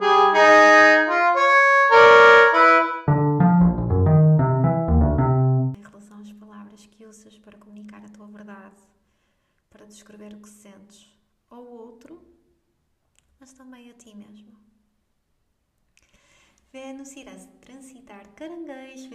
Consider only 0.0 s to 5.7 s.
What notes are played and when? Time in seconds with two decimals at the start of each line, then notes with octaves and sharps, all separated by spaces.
0.01 G3 G#4
0.34 D#4 G#4
1.09 F4
1.36 C#5
1.92 A#4 C#5 D5
2.53 E4 B4
3.08 D3
3.40 F3
3.61 A#1
3.78 A#1
3.90 F#2
4.06 D#3
4.39 C3
4.64 E3
4.88 D#2
5.01 D2
5.18 C3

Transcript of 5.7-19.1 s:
em relação às palavras que usas para comunicar a tua verdade, para descrever o que sentes ao outro, mas também a ti mesmo. Vênus irá transitar caranguejo